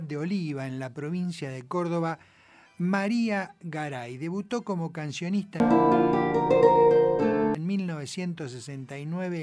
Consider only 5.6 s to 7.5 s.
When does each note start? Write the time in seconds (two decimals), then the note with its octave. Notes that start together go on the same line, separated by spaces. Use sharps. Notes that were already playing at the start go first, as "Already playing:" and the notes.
Already playing: D3 F3 A#3
5.70 E4
5.92 F4
6.13 G4
6.34 A#4
6.50 C5
6.63 A#4
6.91 C5
7.19 D3 A3 A4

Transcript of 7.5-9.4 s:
en 1969